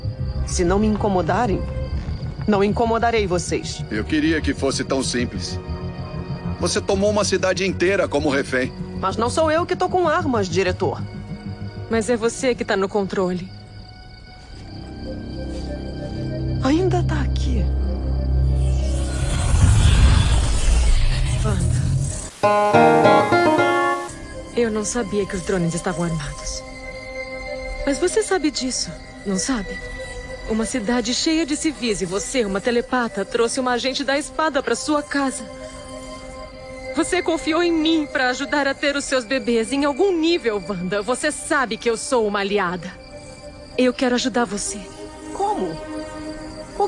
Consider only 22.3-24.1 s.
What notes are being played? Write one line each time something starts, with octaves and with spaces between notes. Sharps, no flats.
G#3
F2 D#3 A#3
G#3 C#4
G#4
F4
D#4
C#4 F4